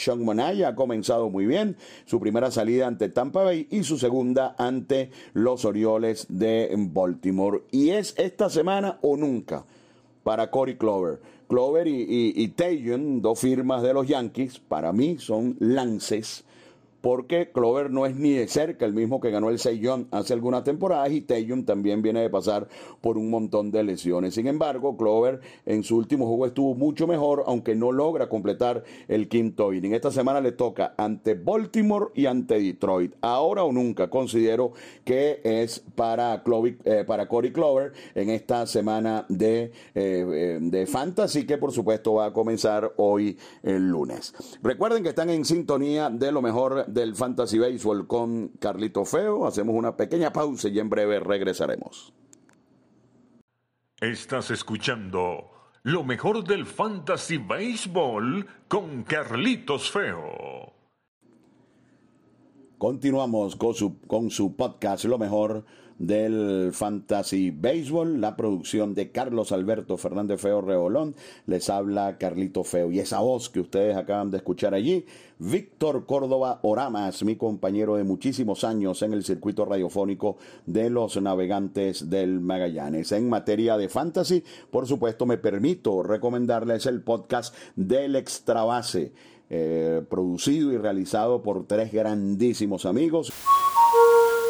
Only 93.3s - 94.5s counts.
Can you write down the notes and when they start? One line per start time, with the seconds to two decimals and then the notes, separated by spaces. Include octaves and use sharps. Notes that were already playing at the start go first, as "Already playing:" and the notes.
93.47 C#6
93.76 A#5
93.93 A#4